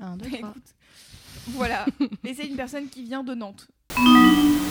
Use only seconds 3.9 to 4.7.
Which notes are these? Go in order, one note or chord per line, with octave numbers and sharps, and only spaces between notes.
B3
D#4
F#3
D4